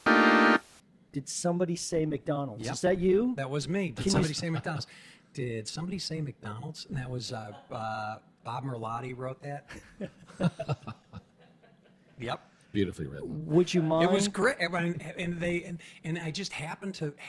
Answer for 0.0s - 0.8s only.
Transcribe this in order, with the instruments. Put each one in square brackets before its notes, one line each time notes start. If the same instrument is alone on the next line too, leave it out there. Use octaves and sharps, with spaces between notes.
[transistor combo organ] A3 A#3 D4 D#4 F4 G4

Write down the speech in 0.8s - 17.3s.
Did Somebody Say McDonald's? Yep. Is that you? That was me. Did Can somebody s- say McDonald's? Did somebody say McDonald's? And that was uh, uh, Bob Merlotti wrote that. yep. Beautifully written. Would you mind? It was great, and they and, and I just happened to.